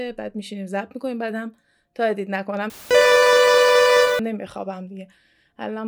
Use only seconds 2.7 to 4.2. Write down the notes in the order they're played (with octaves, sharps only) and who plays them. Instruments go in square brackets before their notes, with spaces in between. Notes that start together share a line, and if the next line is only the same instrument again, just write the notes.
[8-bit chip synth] B4 D5